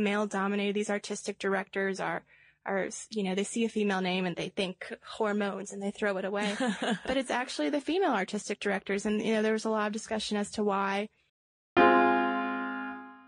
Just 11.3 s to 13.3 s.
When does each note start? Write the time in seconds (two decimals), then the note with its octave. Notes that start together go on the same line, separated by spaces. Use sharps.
11.77 G#3 C4 F4